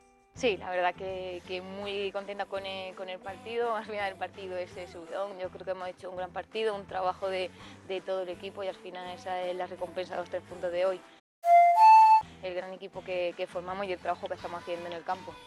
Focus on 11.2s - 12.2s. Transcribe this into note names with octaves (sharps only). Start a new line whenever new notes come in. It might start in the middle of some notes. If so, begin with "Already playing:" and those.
F5
A5